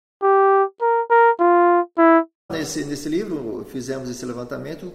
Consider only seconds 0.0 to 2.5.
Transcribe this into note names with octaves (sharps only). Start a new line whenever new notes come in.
G4
A#4
A#4
F4
E4